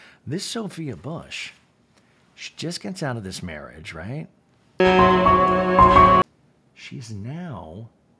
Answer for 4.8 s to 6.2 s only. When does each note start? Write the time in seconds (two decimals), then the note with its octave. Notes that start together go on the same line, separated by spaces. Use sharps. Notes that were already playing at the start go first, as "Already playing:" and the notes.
Already playing: F#3
4.99 C6
5.25 F#3 C#6
5.79 C6
5.96 C#6